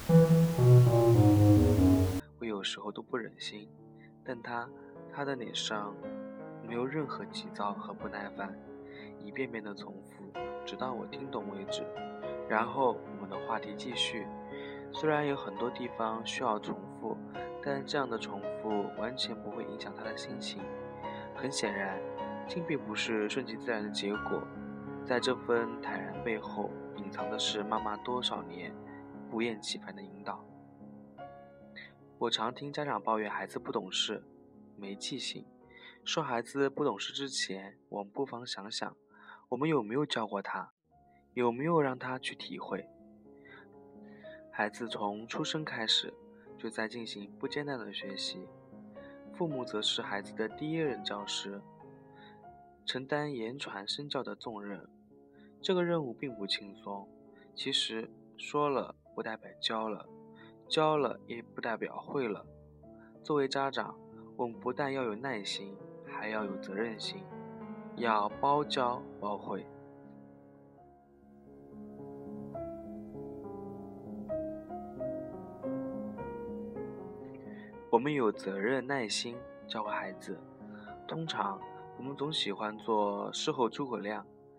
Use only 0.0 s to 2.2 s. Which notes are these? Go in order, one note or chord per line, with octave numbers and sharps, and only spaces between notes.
E3
B2
A#2
G#2
G#2
E2
F#2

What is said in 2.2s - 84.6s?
我有时候都不忍心，但他他的脸上没有任何急躁和不耐烦，一遍遍的重复，直到我听懂为止。然后我们的话题继续。虽然有很多地方需要重复，但这样的重复完全不会影响他的心情。很显然，静并不是顺其自然的结果，在这份坦然背后，隐藏的是妈妈多少年不厌其烦的引导。我常听家长抱怨孩子不懂事、没记性。说孩子不懂事之前，我们不妨想想，我们有没有教过他，有没有让他去体会。孩子从出生开始就在进行不间断的学习，父母则是孩子的第一任教师，承担言传身教的重任。这个任务并不轻松。其实说了不代表教了，教了也不代表会了。作为家长，我们不但要有耐心，还要有责任心，要包教包会。我们有责任、耐心教会孩子。通常，我们总喜欢做事后诸葛亮，